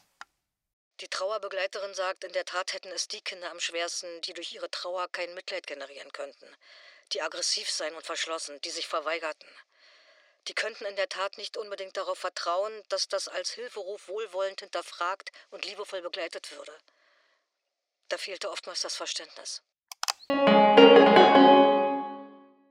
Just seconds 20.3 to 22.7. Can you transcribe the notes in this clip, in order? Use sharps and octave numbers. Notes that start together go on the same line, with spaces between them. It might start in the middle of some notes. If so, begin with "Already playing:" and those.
Already playing: C#4
G#3
C#4 A#4
G#4
G#3
F#4
C#4